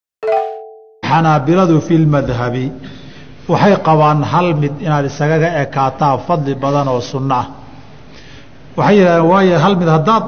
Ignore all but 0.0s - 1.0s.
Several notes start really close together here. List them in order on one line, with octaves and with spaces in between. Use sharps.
A4 E5 G5 F#5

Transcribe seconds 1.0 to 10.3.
xanaabiladu fi lmadhabi waxay qabaan hal mid inaad isagaga ekaataa fadli badan oo sunno ah waxay yidhahdeen waayo hal mid haddaad